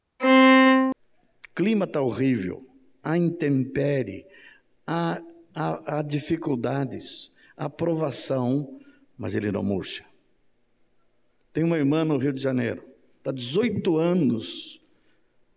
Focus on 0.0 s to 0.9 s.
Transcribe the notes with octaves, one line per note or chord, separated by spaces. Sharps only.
C4